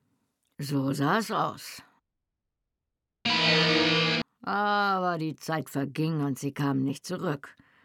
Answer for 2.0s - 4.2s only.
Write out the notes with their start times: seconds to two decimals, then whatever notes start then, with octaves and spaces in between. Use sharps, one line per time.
3.26 E3 A#3 D#4 A#4 B5
3.70 E3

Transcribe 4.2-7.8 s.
Aber die Zeit verging und sie kam nicht zurück.